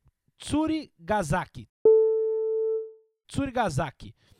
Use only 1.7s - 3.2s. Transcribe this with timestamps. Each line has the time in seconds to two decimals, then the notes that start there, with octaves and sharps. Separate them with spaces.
1.85 A4